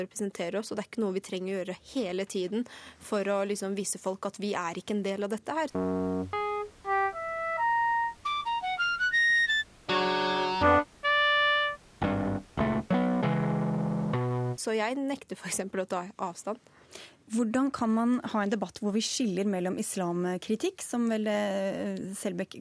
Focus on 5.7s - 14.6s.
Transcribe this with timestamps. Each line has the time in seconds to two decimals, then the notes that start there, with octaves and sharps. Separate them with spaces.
5.75 F#2
6.33 G#4
6.86 G4
7.15 E5
7.58 A#5
8.25 D6
8.45 A#5
8.62 F#5
8.78 F6
8.99 F#6
9.12 A#6
9.47 A6
9.89 C#3 F#3 D4 F#4
10.61 F2 B3 D4
11.05 D5
12.02 G#1 G2
12.57 D#1 C#2 A3
12.90 F#3 A3 B3
13.23 C#3 E3 G#3
14.13 B2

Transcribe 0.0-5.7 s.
representerer oss, og det er ikke noe vi trenger å gjøre hele tiden for å liksom vise folk at vi er ikke en del av dette her.